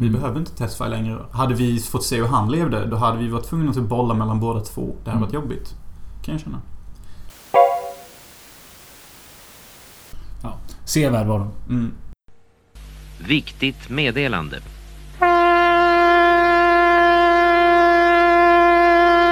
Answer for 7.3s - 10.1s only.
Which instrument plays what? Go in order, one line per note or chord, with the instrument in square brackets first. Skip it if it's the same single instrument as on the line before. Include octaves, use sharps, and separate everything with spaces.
[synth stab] G4 B4 C#5 F5